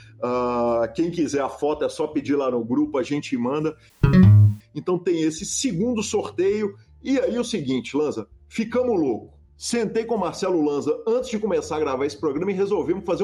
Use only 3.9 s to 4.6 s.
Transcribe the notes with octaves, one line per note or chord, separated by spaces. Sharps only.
C#3
F#3
G#2